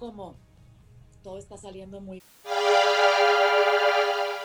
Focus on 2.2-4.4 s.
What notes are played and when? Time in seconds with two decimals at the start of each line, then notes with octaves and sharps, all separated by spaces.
2.43 G#4 D5 F5 G5 B5 F6